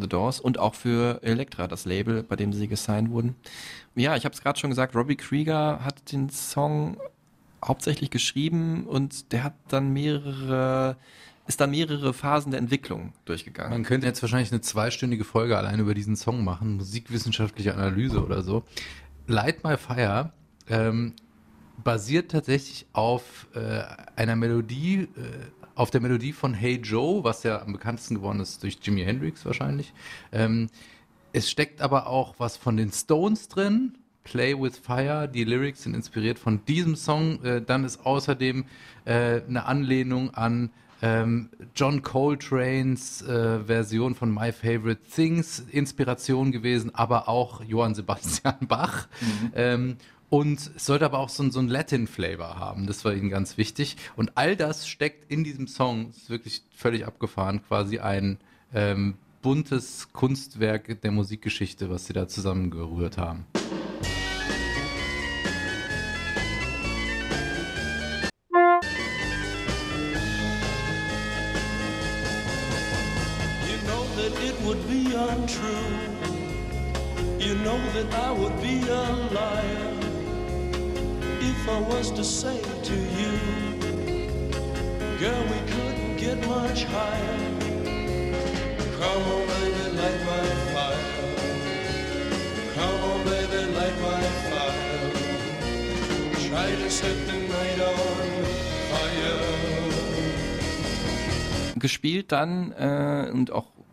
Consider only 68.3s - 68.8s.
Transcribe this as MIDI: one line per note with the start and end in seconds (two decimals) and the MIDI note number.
68.54 68.75 65